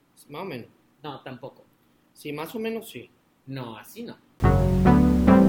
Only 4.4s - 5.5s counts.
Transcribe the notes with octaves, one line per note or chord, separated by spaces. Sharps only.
G#1 F#2 C#3 F#3
D2 D3 F#3 B3
A2 E3 G3 C4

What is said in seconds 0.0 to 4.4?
Más o menos. No, tampoco. Sí, más o menos sí. No, así no.